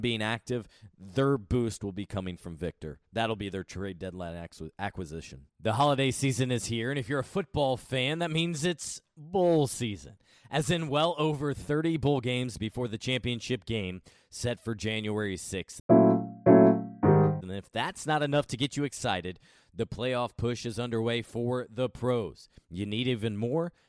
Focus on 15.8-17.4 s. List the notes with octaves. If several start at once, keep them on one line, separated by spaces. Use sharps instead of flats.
A#2 F#3 A3 C#4 E4
A#2 F#3 A3 C#4 E4
G#2 D#3 G3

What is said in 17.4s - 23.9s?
And if that's not enough to get you excited, the playoff push is underway for the pros. You need even more?